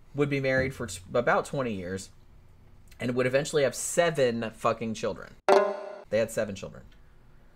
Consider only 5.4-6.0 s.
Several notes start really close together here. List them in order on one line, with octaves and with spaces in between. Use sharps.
G3 F3 G#3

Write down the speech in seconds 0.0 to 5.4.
would be married for t- about twenty years, and would eventually have seven fucking children.